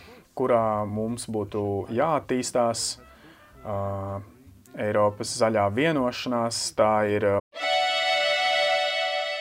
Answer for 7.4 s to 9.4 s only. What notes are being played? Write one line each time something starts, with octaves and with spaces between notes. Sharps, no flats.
D5 E5 F#5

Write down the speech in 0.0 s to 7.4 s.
kurā mums būtu jāattīstās. Uh, Eiropas zaļā vienošanās, tā ir